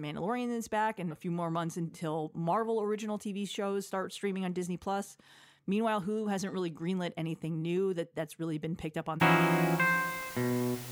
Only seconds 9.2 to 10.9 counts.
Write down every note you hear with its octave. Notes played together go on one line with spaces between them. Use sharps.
E3 F3 C#4 D#4 E4 F#4
C5
B2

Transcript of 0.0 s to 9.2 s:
Mandalorian is back and a few more months until Marvel original TV shows start streaming on Disney Plus. Meanwhile, Hulu hasn't really greenlit anything new that that's really been picked up on